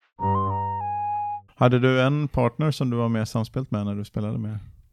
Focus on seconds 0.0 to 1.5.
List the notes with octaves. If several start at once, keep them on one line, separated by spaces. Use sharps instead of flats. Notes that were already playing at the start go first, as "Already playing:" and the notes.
G2 A#5
C6
A#5
G#5